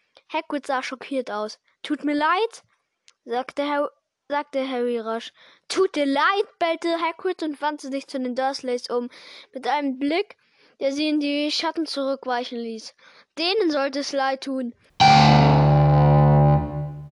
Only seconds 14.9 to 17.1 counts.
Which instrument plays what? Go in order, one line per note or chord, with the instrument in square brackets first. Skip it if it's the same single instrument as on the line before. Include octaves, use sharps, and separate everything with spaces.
[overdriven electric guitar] D2 G5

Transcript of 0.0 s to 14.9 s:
Hagrid sah schockiert aus. Tut mir leid, sagte Harry, sagte Harry rasch. Tut dir leid, bellte Hagrid und wandte sich zu den Dursleys um, mit einem Blick, der sie in die Schatten zurückweichen ließ. Denen sollte es leid tun.